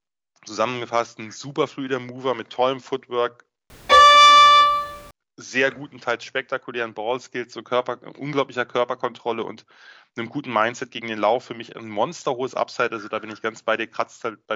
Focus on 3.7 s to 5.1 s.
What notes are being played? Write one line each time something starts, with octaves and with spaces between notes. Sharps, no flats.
D5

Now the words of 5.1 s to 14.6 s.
sehr guten, teils spektakulären Ballskills, so Körper, unglaublicher Körperkontrolle und einem guten Mindset gegen den Lauf. Für mich ein monsterhohes Upside, also da bin ich ganz bei dir, kratzt halt bei